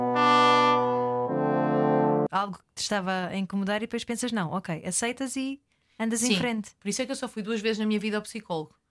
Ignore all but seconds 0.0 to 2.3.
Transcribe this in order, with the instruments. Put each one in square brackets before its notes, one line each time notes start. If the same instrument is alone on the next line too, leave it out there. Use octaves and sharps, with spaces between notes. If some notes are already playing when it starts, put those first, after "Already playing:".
Already playing: [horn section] B2 B3
D4
D3 F3 A3 C4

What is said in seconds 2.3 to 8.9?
algo que te estava a incomodar e depois pensas, não, ok, aceitas e andas em Sim. frente. Por isso é que eu só fui duas vezes na minha vida ao psicólogo.